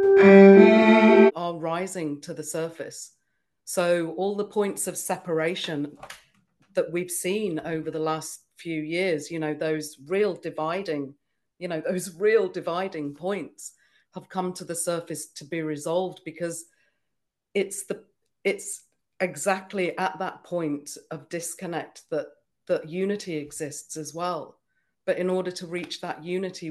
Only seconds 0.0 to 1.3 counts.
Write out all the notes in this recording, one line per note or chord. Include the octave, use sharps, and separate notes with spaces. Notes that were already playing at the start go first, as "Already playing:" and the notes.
Already playing: G4
G3
A3 F4
F4
G4